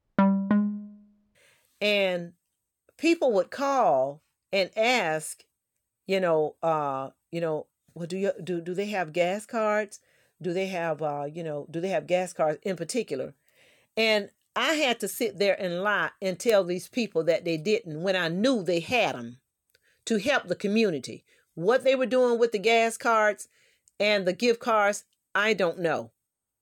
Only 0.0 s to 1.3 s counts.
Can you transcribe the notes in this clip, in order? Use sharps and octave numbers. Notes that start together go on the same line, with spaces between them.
G3
G#3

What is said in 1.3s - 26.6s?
and people would call and ask, you know, uh, you know, well, do you do do they have gas cards? Do they have uh, you know, do they have gas cards in particular? And I had to sit there and lie and tell these people that they didn't when I knew they had them to help the community. What they were doing with the gas cards and the gift cards, I don't know.